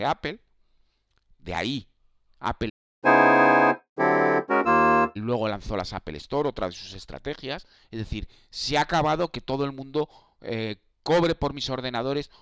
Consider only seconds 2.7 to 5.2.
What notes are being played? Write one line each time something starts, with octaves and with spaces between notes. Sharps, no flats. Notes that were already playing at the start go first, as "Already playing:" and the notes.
C#3 B3 D#4 E4 C5 G#5
D3 F#3 C4 E4 G4 A4
G#3 C#4 F#4 A#4
D#2 A#3 F4 E6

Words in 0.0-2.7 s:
de Apple. De ahí, Apple